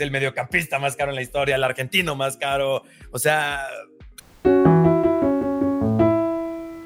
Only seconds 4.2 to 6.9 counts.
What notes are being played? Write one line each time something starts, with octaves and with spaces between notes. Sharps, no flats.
C#4 F#4
E3
E4
E4
C#4
C#4
C#4
A2
E4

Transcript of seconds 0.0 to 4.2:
el mediocampista más caro en la historia, el argentino más caro. O sea,